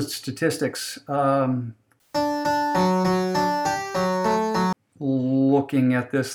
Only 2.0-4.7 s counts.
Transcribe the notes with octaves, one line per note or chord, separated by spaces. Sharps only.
D4
D4
F#3
F#3
D4
G4
F#3
A3
F#3